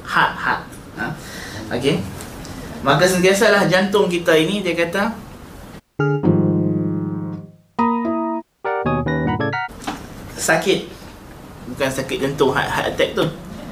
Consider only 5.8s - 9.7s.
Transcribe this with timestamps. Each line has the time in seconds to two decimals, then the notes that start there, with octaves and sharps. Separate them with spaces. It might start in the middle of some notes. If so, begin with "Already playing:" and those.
5.99 D3 G#4 F6
6.23 G#2 D#3 F3 G3
7.79 A#3 A#5 B5 D#6
8.05 E4
8.65 G4 A#4 D5 F#5
8.85 D#2 B2 C#5 G#5 D#6
9.05 D#2 C#4 B4 A#6
9.25 G2 A#2 D#3 F#5 A#5 B5
9.39 A2 C#3 A4 D5 G#6
9.53 F#5 A#5 F6 B6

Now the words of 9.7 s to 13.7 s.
sakit. Bukan sakit jantung heart, heart attack tu.